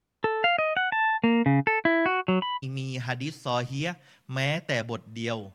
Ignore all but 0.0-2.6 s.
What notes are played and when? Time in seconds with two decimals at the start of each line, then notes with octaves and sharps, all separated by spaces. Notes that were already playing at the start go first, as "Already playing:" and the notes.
0.24 A4
0.44 F5
0.59 D#5
0.77 F#5
0.92 A5
1.24 A#3
1.46 C#3
1.67 A4
1.85 E4
2.06 F#4
2.28 F#3
2.42 B5